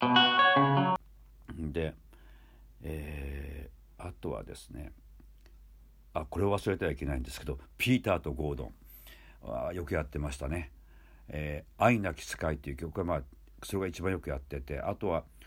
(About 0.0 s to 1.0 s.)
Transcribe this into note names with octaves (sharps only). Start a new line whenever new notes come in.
B2
F#4
C#5
C#3
F#3